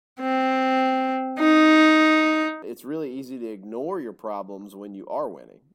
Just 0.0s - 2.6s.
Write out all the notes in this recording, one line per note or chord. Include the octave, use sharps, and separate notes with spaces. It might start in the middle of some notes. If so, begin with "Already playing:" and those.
C4
D#4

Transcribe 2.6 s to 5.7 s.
It's really easy to ignore your problems when you are winning.